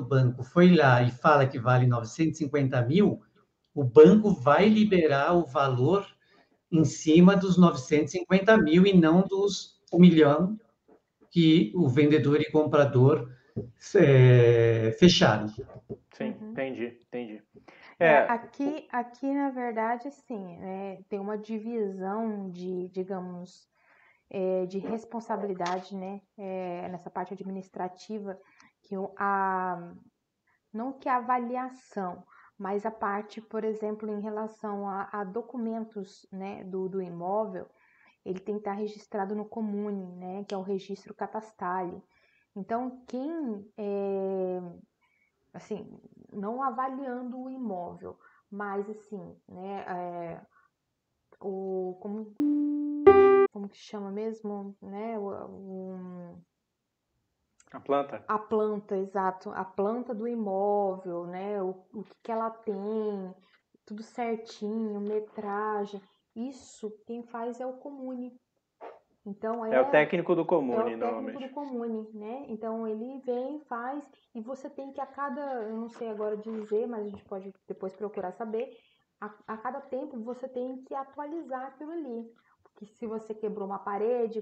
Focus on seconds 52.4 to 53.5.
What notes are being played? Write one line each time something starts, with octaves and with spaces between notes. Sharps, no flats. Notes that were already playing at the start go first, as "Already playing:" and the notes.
Already playing: D4
C4 G4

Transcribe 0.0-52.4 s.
banco foi lá e fala que vale 950 mil, o banco vai liberar o valor em cima dos 950 mil e não dos um milhão que o vendedor e comprador é, fecharam. Sim, entendi, entendi. É, É, aqui, aqui, na verdade, sim, né, tem uma divisão de, digamos, é, de responsabilidade, né, é, nessa parte administrativa, que o- a, não que a avaliação, mas a parte, por exemplo, em relação a, a documentos, né, do, do imóvel, ele tem que estar registrado no Comune, né, que é o registro catastale. Então, quem é, assim, não avaliando o imóvel, mas assim, né, é, o, como,